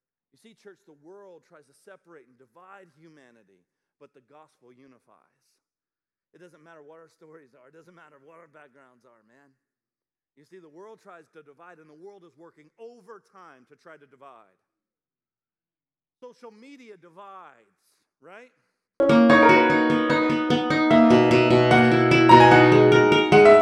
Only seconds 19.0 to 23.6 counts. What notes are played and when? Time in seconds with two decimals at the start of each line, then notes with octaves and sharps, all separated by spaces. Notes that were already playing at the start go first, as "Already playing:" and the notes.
Already playing: C#4 E4
19.09 A#3
19.30 D#4 C#5
19.42 A#4
19.49 F#4
19.56 B4
19.70 D#4
19.90 B3
20.09 D#4 B4
20.30 B3
20.50 B3
20.70 D#4
20.90 A#3 E5
21.10 B2
21.31 B2
21.50 B2
21.71 A#3 F#5
21.91 E4
22.11 E4
22.29 B2 A#5
22.40 G#5
22.51 D#4 F#5
22.72 G#3
22.92 A#4
23.12 A#4
23.32 G#3 F#5
23.45 E5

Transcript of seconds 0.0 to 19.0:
You see, church, the world tries to separate and divide humanity, but the gospel unifies. It doesn't matter what our stories are, it doesn't matter what our backgrounds are, man. You see, the world tries to divide, and the world is working overtime to try to divide. Social media divides, right?